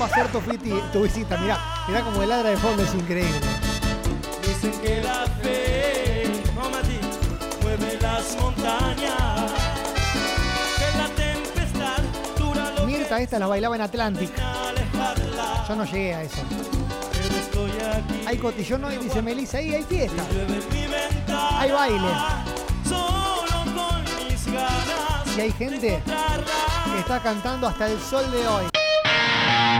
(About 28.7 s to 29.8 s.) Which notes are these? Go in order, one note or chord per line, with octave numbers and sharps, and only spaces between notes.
D#5
D3 A#3
A#2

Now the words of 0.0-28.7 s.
va a hacer tu, fiti- tu visita. Mirá, mirá como el ladra de fondo es increíble. Dicen que la fe, oh, Mati, las montañas. Dura lo Mirta esta la bailaba en Atlantic. Yo no llegué a eso. Hay cotillón hoy, dice Melissa, ahí hay fiesta. Hay baile. Y hay gente que está cantando hasta el sol de hoy,